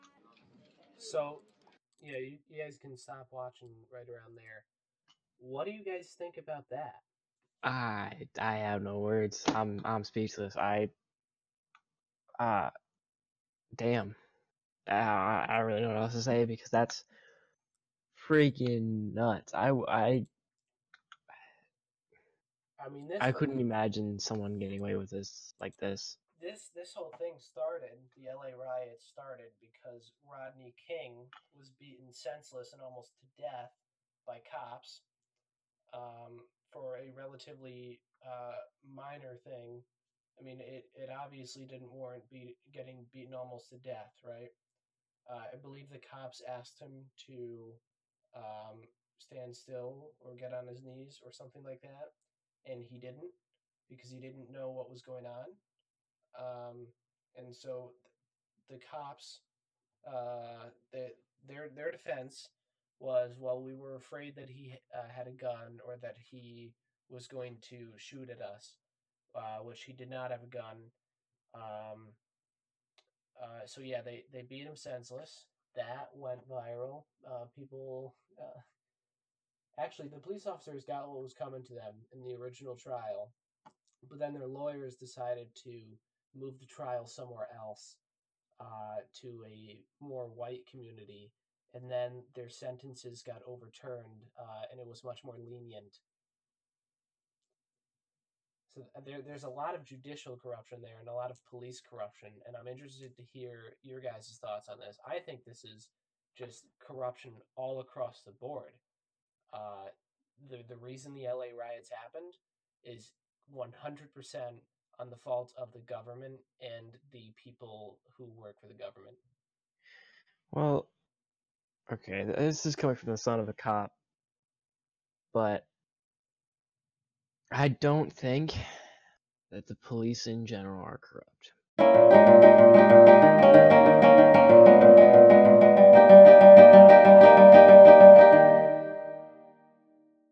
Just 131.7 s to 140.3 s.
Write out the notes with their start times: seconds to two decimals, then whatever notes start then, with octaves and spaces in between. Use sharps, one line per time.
131.79 A#3 C#4 E4
131.94 A#2
132.11 G#3 D#4 G4
132.27 A#2
132.42 G#3 D#4 G4
132.58 A#2
132.74 G#3 D#4 G4
132.90 A#2
133.06 G#3 D#4 G4
133.22 D#3
133.38 A#3 C#4
133.54 D#3
133.70 A#3 C#4
133.86 D#3
134.02 A#3 C#4
134.18 D#3
134.34 A#3 C#4
134.49 A#2
134.66 G#3 B3
134.81 A#2
134.97 G#3 B3
135.13 A#2
135.30 G#3 B3
135.45 A#2
135.61 G#3 B3
135.77 G3
135.93 A#3 D#4 G4
136.09 G3
136.25 A#3 D#4 G4
136.41 G3
136.57 A#3 D#4 G4
136.73 G3
136.89 A#3 D#4 G4
137.05 G3
137.21 A#3 D#4 G4
137.37 G3
137.52 A#3 D#4 G4
137.68 G3
137.85 A#3 D#4 G4
138.00 G3
138.16 A#3 D#4 G4
138.32 D#3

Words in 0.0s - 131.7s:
So, yeah, you, you guys can stop watching right around there. What do you guys think about that? I I have no words. I'm I'm speechless. I uh damn. Uh, I I really don't know what else to say because that's freaking nuts. I I I mean, this I couldn't imagine someone getting away with this like this. This this whole thing started. The LA riot started because Rodney King was beaten senseless and almost to death by cops um, for a relatively uh, minor thing. I mean, it, it obviously didn't warrant be, getting beaten almost to death, right? Uh, I believe the cops asked him to um, stand still or get on his knees or something like that, and he didn't because he didn't know what was going on. Um, and so th- the cops, uh, the, their their defense was, well, we were afraid that he uh, had a gun or that he was going to shoot at us, uh, which he did not have a gun. Um, uh, so yeah, they they beat him senseless. That went viral. Uh, people, uh, actually, the police officers got what was coming to them in the original trial, but then their lawyers decided to move the trial somewhere else, uh, to a more white community, and then their sentences got overturned, uh, and it was much more lenient. So there, there's a lot of judicial corruption there and a lot of police corruption, and I'm interested to hear your guys' thoughts on this. I think this is just corruption all across the board. Uh, the the reason the LA riots happened is 100% on the fault of the government and the people who work for the government. Well, okay, this is coming from the son of a cop, but I don't think that the police in general are corrupt.